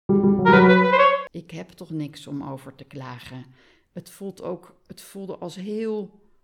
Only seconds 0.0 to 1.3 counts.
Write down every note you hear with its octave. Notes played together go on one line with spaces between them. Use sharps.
G3
G3
F#3
G3 A#4
F#3 B4
B4
B4
C5
C#5